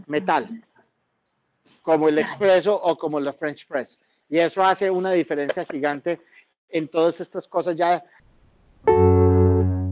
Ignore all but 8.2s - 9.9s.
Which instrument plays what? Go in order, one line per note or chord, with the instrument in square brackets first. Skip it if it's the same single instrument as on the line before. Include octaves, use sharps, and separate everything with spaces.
[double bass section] F#2 [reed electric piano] F#4 A4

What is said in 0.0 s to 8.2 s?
metal, como el expreso o como la French press. Y eso hace una diferencia gigante en todas estas cosas ya